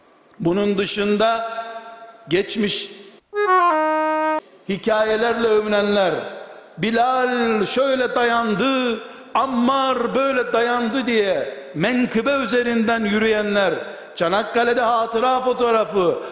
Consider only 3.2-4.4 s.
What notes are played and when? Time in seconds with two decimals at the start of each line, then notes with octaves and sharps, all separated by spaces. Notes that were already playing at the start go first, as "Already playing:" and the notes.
3.35 G#4
3.46 F#4
3.59 F4
3.71 D#4